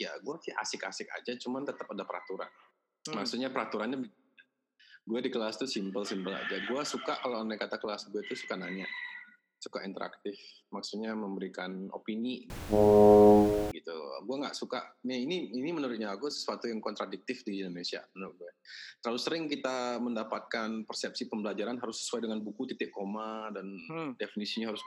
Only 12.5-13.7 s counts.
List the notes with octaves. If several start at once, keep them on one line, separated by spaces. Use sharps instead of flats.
G#2